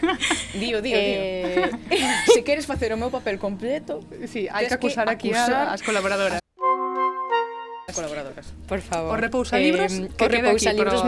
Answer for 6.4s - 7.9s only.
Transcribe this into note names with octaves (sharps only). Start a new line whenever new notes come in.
C4 F#4 C5 C6
C5 C6
A#4 A#5